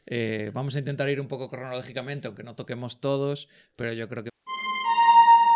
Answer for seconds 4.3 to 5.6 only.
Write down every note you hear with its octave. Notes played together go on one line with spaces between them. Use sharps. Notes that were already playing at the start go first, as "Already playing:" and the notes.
C6
A#5